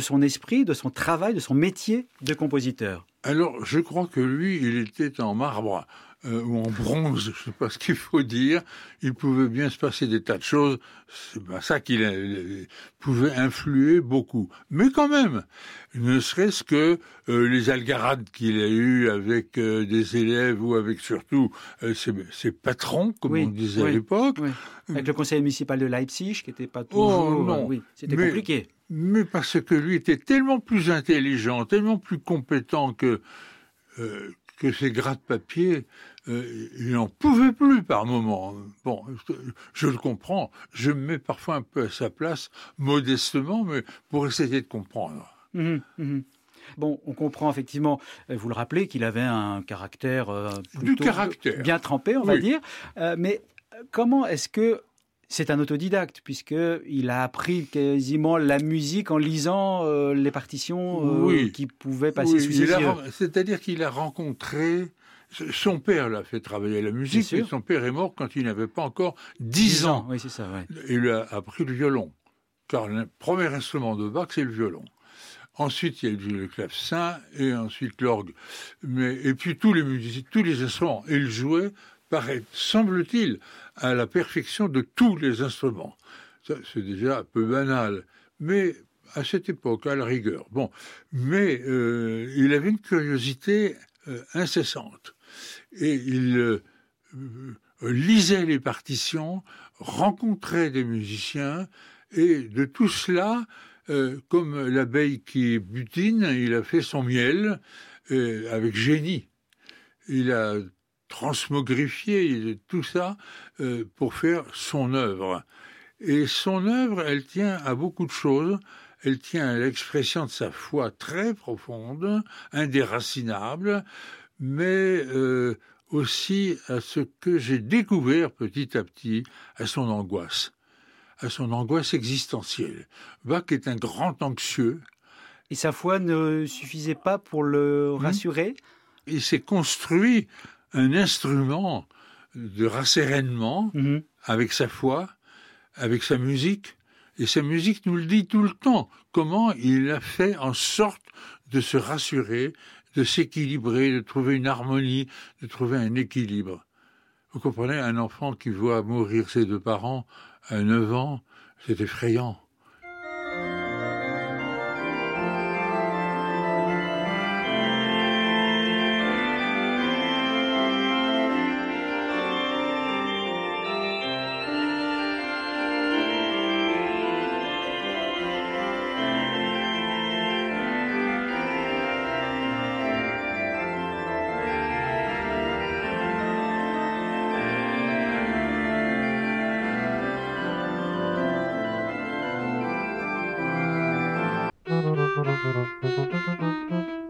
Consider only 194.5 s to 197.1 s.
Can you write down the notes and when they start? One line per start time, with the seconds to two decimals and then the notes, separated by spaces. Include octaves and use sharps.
194.67 E3 F#4
194.83 D#3
194.95 D3 G4
195.16 D3
195.25 C#3 F4
195.44 C3
195.54 B2
195.83 C3 F#4
195.97 C#3
196.12 F3 F4
196.27 F3
196.41 E3 D#4
196.70 F3 E4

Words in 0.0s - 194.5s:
son esprit, de son travail, de son métier de compositeur? Alors, je crois que lui, il était en marbre. Euh, ou en bronze, je sais pas ce qu'il faut dire, il pouvait bien se passer des tas de choses. C'est pas ça qu'il pouvait influer beaucoup. Mais quand même, ne serait-ce que euh, les algarades qu'il a eues avec euh, des élèves ou avec surtout ses, patrons, comme on disait à l'époque. Avec le conseil municipal de Leipzig, qui n'était pas oh, toujours... non. oui, c'était compliqué. Mais parce que lui était tellement plus intelligent, tellement plus compétent que que ces gras de papier, euh, il n'en pouvait plus par moment. Bon, je le comprends, je me mets parfois un peu à sa place, modestement, mais pour essayer de comprendre. Mmh, mmh. Bon, on comprend effectivement, euh, vous le rappelez, qu'il avait un caractère, euh, du caractère. bien trempé, on va dire. mais comment est-ce que c'est un autodidacte puisqu'il a appris quasiment la musique en lisant euh, les partitions euh, qui pouvaient passer sous ses yeux. C'est-à-dire qu'il a rencontré son père l'a fait travailler la musique, mais son père est mort quand il n'avait pas encore dix ans. Oui, c'est ça. Ouais. Il a appris le violon, car le premier instrument de Bach, c'est le violon. Ensuite, il y a eu le clavecin et ensuite l'orgue. Mais et puis tous les musiciens, tous les instruments. Et il jouait paraît, semble-t-il, à la perfection de tous les instruments. C'est déjà un peu banal, mais à cette époque, à la rigueur. Bon, mais euh, il avait une curiosité euh, incessante et il euh, lisait les partitions, rencontrait des musiciens, et de tout cela, euh, comme l'abeille qui butine, il a fait son miel euh, avec génie. Il a transmogrifié tout ça euh, pour faire son œuvre. Et son œuvre, elle tient à beaucoup de choses. Elle tient à l'expression de sa foi très profonde, indéracinable, mais aussi à ce que j'ai découvert petit à petit, à son angoisse à son angoisse existentielle. Bach est un grand anxieux. Et sa foi ne suffisait pas pour le hmm. rassurer? Il s'est construit un instrument de rassérénement hmm. avec sa foi, avec sa musique. Et sa musique nous le dit tout le temps, comment il a fait en sorte de se rassurer, de s'équilibrer, de trouver une harmonie, de trouver un équilibre. Vous comprenez, un enfant qui voit mourir ses deux parents à 9 ans, c'est effrayant.